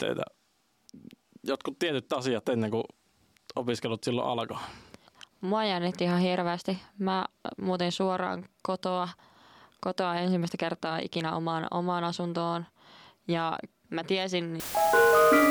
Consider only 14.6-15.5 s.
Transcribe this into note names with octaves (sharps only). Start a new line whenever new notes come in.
E5 G#5
G#4 A#4 C6 F#6
D#5 D#6
C#4 D4 D6 F6 B6 D7